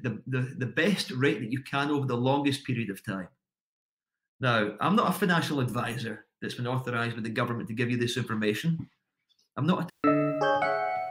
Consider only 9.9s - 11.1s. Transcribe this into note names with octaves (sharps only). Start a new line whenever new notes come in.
D3 D#5 E6
G#4 C#5 G6
E5 F#5 C#7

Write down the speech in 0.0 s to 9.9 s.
the, the, the best rate that you can over the longest period of time. Now, I'm not a financial advisor that's been authorized by the government to give you this information. I'm not